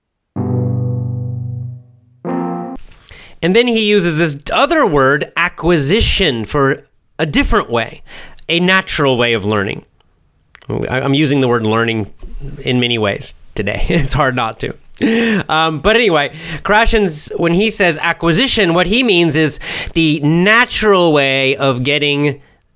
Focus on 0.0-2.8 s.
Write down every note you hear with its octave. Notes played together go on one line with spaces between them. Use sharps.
G2 B2
F3 A#3 C4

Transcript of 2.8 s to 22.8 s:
And then he uses this other word, acquisition, for a different way, a natural way of learning. I'm using the word learning in many ways today. It's hard not to. Um, but anyway, Krashen's when he says acquisition, what he means is the natural way of getting